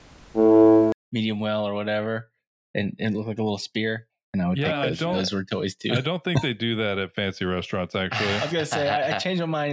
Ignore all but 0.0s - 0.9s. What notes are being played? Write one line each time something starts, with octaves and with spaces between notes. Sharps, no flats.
A2